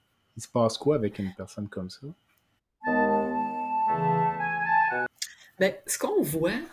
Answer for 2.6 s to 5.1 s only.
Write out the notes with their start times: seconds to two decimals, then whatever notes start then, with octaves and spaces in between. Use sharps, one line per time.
2.83 D#2 D#3 G#3 B3 A5
3.10 A5
3.35 A5
3.87 E2 C#3 E3 A3
4.39 G#5
4.65 A5
4.82 G#5
4.90 B2 F#5